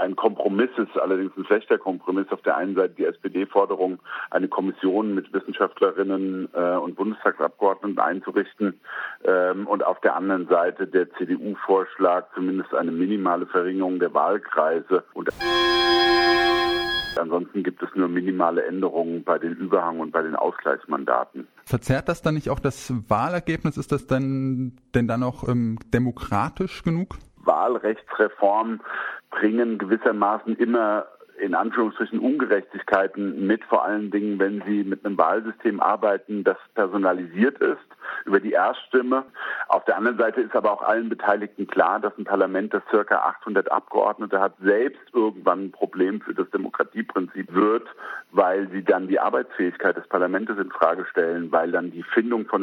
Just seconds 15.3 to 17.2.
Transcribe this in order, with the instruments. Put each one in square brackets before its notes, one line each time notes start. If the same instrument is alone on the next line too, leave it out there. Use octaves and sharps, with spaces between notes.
[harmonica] C4 F#4 G5 [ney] F4 [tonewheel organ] G#6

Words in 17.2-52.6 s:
ansonsten gibt es nur minimale Änderungen bei den Überhang- und bei den Ausgleichsmandaten. Verzerrt das dann nicht auch das Wahlergebnis? Ist das denn, denn dann auch ähm, demokratisch genug? Wahlrechtsreform bringen gewissermaßen immer in Anführungsstrichen Ungerechtigkeiten mit, vor allen Dingen, wenn sie mit einem Wahlsystem arbeiten, das personalisiert ist über die Erststimme. Auf der anderen Seite ist aber auch allen Beteiligten klar, dass ein Parlament, das circa 800 Abgeordnete hat, selbst irgendwann ein Problem für das Demokratieprinzip wird, weil sie dann die Arbeitsfähigkeit des Parlaments in Frage stellen, weil dann die Findung von